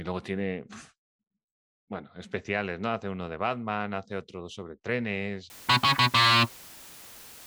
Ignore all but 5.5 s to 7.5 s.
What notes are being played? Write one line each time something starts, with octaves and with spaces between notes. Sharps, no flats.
B2
C#3
B2
A#2